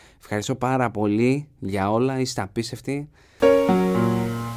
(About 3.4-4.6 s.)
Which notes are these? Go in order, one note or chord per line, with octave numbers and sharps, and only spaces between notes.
C#4 A#4 C#5
F#3
A#2